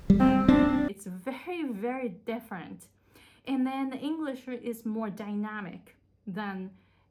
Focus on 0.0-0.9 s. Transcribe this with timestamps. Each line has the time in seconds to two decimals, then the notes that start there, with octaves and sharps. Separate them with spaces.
0.10 G3
0.20 C4
0.49 C4 D4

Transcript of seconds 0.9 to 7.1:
It's very, very different. And then the English is more dynamic than